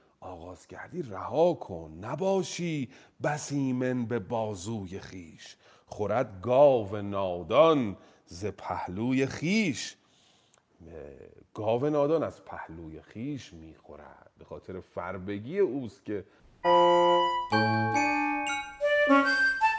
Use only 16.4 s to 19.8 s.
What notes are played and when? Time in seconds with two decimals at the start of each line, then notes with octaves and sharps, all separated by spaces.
16.64 F3 B5
17.52 A2 G#5 C#6 G6
17.74 G6
17.94 D4 G#5 C#7 D#7
18.47 F6 C#7 F7
18.82 D5
19.09 C#4
19.24 G6
19.61 A5